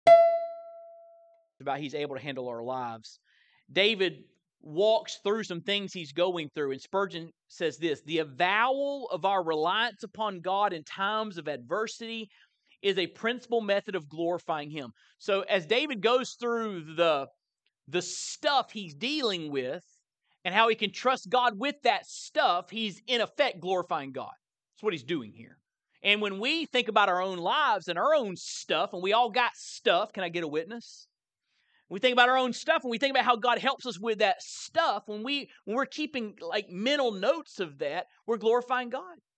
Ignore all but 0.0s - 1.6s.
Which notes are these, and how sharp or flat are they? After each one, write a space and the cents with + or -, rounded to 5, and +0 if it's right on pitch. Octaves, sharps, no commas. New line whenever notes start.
E5 +35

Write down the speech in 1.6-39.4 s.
about he's able to handle our lives. David walks through some things he's going through, and Spurgeon says this The avowal of our reliance upon God in times of adversity is a principal method of glorifying Him. So as David goes through the the stuff he's dealing with and how he can trust God with that stuff, he's in effect glorifying God. That's what he's doing here. And when we think about our own lives and our own stuff, and we all got stuff, can I get a witness? we think about our own stuff and we think about how God helps us with that stuff, when we when we're keeping like mental notes of that, we're glorifying God.